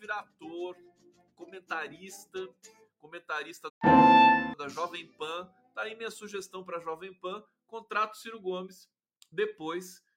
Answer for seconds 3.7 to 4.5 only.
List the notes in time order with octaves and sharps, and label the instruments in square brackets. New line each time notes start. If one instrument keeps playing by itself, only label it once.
[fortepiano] D#2 E3 C4 [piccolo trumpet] A5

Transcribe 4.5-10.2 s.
da Jovem Pan. Tá aí minha sugestão para Jovem Pan. Contrato Ciro Gomes depois